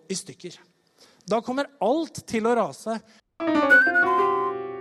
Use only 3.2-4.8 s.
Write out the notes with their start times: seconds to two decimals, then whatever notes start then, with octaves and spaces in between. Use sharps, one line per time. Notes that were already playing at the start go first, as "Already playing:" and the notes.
3.40 E4
3.47 D#4
3.55 D4
3.62 C#4
3.70 C4 F#6
3.82 G6
3.86 F4
3.94 F#6
4.02 F#4
4.06 C6
4.18 G4